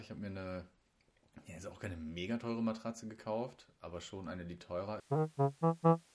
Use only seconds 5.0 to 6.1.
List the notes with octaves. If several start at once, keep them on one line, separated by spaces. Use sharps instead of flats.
C#3
D#3
C#3
E3
E3